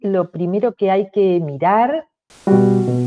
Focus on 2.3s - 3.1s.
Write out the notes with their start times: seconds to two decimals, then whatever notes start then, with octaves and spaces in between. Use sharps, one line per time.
2.47 B2 G3 F#4
2.88 B2